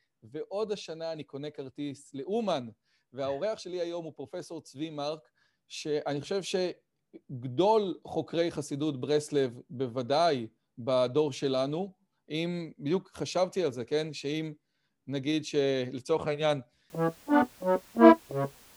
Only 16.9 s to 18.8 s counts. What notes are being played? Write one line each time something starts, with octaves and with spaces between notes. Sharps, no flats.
E3
B3 D4
F#3
A#3 E4
C#3